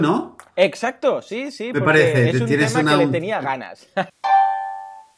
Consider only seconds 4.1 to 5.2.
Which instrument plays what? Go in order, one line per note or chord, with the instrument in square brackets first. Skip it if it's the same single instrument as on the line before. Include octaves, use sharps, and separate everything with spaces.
[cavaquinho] D5 G5 A5 C6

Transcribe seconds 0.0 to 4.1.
¿no? Exacto, sí, sí. Me parece. Es un tema que le tenía ganas.